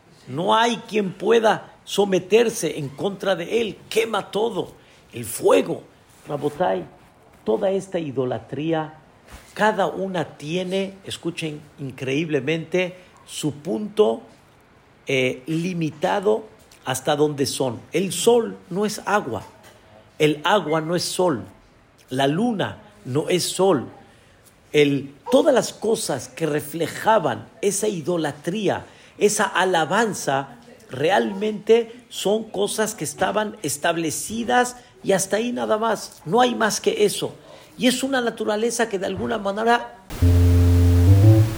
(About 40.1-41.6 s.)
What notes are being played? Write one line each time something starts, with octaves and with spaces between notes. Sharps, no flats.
F2
G2
A2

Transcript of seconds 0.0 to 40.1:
no hay quien pueda someterse en contra de él, quema todo. El fuego, Rabotai, toda esta idolatría, cada una tiene, escuchen increíblemente, su punto eh, limitado hasta donde son. El sol no es agua, el agua no es sol, la luna no es sol. El, todas las cosas que reflejaban esa idolatría, esa alabanza, realmente son cosas que estaban establecidas y hasta ahí nada más. No hay más que eso. Y es una naturaleza que de alguna manera,